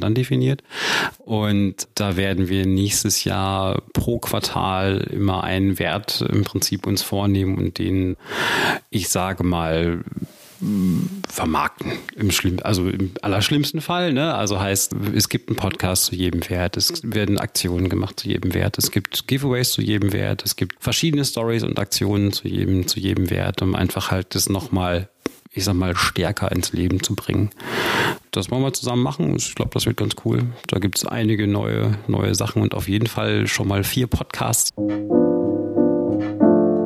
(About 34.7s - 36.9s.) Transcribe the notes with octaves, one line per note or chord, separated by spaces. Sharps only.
G#2
F3 B3 D4
G#2
F3 B3 D4
G#2
F3 A3 D4